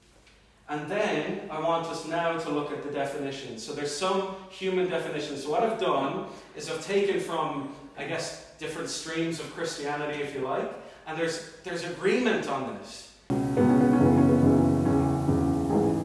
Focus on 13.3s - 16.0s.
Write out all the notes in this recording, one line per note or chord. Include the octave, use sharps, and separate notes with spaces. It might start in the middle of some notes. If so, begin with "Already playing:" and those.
Already playing: C#2 B2 C#4
C#2 B2 B3
C#4
B3
C#4
F#1 F#2 C#3 E3
B3
C#4
B3
F#1 F#2 C#3 E3
F#1 E2 C#3 C#4
F#1 E2 C#3
A1 G#2 E3 G#4